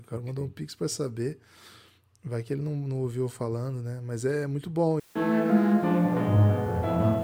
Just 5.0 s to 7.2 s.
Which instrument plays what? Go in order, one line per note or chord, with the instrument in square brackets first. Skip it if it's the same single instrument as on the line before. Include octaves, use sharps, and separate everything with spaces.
[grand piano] E3 [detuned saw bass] A3
[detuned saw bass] A3
[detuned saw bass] G#3 [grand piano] F4
[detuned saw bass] F3 [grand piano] D4
[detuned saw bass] B2
[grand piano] G#3
[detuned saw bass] G#2
[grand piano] B2
[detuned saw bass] F2
[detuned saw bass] F2 [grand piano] E4
[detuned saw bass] A2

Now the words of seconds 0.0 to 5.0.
O cara mandou um pix pra saber. Vai que ele não, não ouviu falando, né? Mas é muito bom.